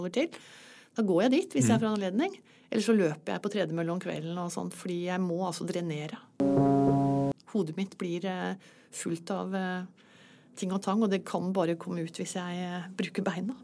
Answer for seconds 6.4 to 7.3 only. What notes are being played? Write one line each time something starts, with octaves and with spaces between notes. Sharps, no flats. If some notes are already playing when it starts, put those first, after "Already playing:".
Already playing: C#3 G3 C#4
C#3
C#3